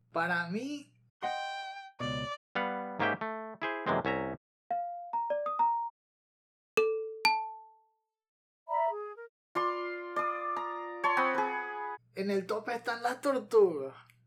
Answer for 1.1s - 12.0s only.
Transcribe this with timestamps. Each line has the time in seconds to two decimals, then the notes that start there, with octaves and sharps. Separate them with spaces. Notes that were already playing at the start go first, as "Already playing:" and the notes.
1.23 D#5 F#5 G5 C6
2.00 C#2 B2 D5
2.55 G3 B3 F5 F#5
3.00 G#2 A#3 C#4 G4 E5 G5
3.21 A3
3.62 E4 G#4 C5
3.87 F#2 C3 E3 G#3 C4
4.05 C2 C#4 E5 A#5
4.71 F5
5.13 A#5
5.30 D5
5.46 D#6
5.59 A#5
6.77 A4
7.25 A5
8.69 D5 E5 A#5 B5
8.90 G#4
9.16 A#4
9.55 F4 D5 C6
10.16 D5 D#6
10.57 A#5
11.04 C#5 A5 C6
11.17 C4 F#5 B5 D#6
11.35 G#4 B4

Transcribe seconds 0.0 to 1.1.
Para mí,